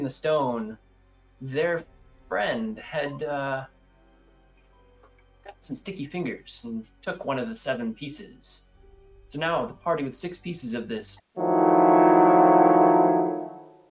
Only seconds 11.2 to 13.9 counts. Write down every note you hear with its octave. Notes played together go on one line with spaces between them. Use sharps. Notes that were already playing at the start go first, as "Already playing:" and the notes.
D#3 F3 F#3 A3 E4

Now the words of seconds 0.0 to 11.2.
the stone, their friend had uh, some sticky fingers and took one of the seven pieces. So now the party with six pieces of this